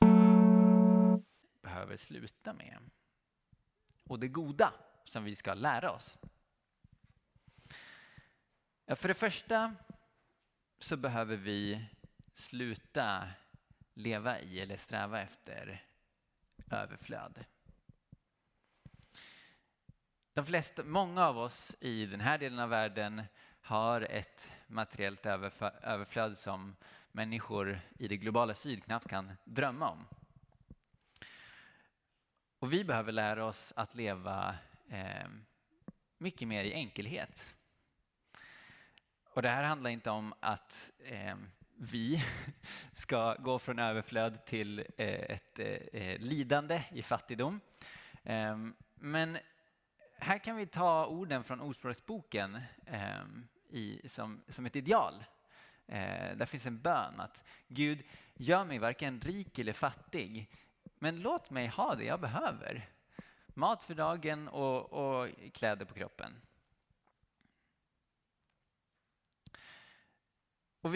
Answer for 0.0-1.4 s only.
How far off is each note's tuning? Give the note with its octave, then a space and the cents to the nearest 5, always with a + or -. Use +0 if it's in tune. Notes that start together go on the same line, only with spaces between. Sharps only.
F#3 +0 A3 +0